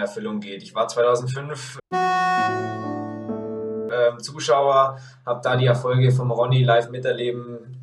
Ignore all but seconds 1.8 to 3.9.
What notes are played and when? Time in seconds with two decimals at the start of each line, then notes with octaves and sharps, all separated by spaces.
1.92 F3 F#4
2.37 A2
2.83 D4
3.29 A3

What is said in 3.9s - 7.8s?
äh, Zuschauer, habe da die Erfolge vom Ronny live miterleben